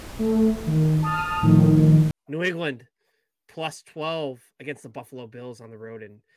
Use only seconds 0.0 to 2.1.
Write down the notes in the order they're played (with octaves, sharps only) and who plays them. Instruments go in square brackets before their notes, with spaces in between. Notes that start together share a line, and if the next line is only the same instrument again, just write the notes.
[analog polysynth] A3
D#3
A5 D#6 F6
A2 D#3 F3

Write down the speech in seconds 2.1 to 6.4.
New England plus 12 against the Buffalo Bills on the road in,